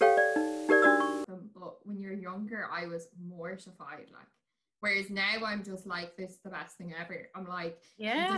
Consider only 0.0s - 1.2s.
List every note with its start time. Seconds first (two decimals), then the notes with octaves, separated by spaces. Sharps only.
0.01 G4 A4 C#5 F5 G5
0.17 D5
0.36 D#4
0.69 D#4 G4 A#4 D5
0.82 D4 F#4 D5 D#6 E6
1.00 C#6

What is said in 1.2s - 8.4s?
them, but when you're younger, I was mortified. Like, whereas now I'm just like, this is the best thing ever. I'm like,